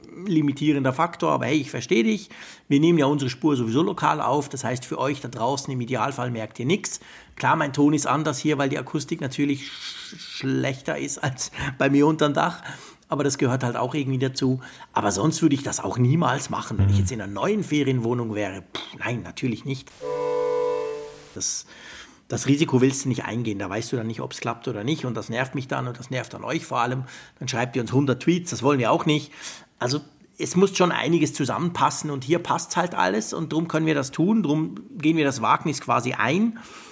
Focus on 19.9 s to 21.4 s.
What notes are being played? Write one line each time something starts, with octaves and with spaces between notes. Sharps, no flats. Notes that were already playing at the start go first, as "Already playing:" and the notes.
D3 B4